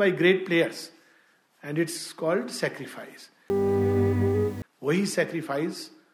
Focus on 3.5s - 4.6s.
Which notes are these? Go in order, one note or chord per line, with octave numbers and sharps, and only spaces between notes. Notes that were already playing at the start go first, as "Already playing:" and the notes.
Already playing: G2 D#3 G3 B3 G4
G4
G#4